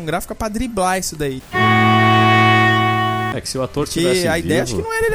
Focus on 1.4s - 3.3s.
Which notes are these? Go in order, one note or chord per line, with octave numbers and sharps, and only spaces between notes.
A2 F#4